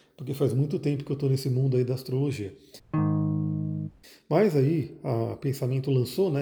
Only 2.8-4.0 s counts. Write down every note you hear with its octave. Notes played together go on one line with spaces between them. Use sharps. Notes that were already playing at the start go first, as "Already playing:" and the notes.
G#2 D#3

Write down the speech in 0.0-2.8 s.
porque faz muito tempo que eu estou nesse mundo aí da astrologia.